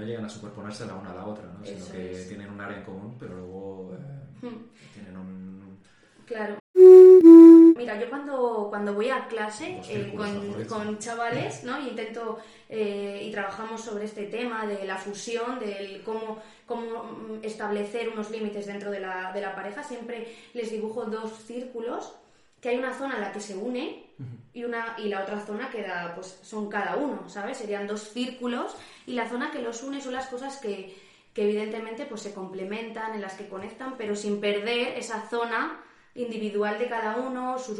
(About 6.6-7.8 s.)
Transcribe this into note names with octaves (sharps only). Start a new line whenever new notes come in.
F#4
E4